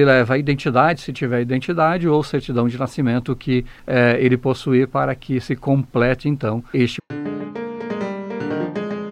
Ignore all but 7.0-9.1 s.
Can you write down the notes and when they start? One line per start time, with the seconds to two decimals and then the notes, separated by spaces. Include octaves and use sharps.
7.10 D3
7.26 G#3
7.40 G#3
7.55 A#3
7.80 A#3
7.90 G#3
8.01 G3
8.30 A#3
8.40 D3
8.50 D#3
8.60 F3
8.76 G#3
8.91 G#3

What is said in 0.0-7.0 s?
leva a identidade, se tiver identidade, ou certidão de nascimento que é, ele possuir para que se complete então este